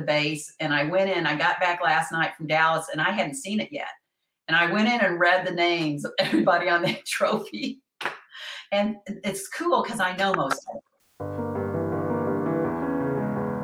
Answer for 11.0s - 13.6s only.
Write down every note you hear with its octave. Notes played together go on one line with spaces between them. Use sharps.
G1
A#3
G2
E3
G1
A#3
G2
E3
E2
C#4
C#3
G#3
E2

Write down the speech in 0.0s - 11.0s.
base. And I went in. I got back last night from Dallas, and I hadn't seen it yet. And I went in and read the names of everybody on that trophy. And it's cool because I know most of them.